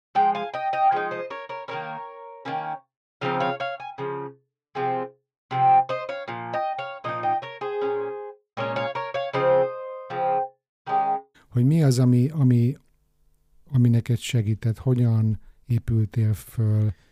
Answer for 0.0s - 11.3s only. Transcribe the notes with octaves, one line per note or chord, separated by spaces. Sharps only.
F3 G#3 G5
F5 G#5
D#5 G5
D#5 G5
F3 G#3 D#4 G5
C5 D#5
A#4 C#5
A#4 C#5
D#3 A#3 C#4 A#4 C#5
D#3 A#3 C#4
C#3 F3 C4 D#4 F5
C#5 F5
C#5 F5
G#5
C#3 F3
C3 F3 G#3 C4
C3 F3 C4
C5 D#5
C#5 F5
A#2 F3
D#5 G5
C#5 F5
A#2 F3 D#4 D#5
D#5 G5
A#4 C#5
G#4 C5
A#2 G#3 C#4
A#2 G#3 C#4 A#4 C#5
C#5 F5
A#4 C#5
C#5 F5
C#3 F3 C4 C5 D#5
C#3 F3 C4
D#3 G#3 C#4 G4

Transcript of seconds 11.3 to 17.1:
hogy mi az, ami, ami, ami neked segített, hogyan épültél föl,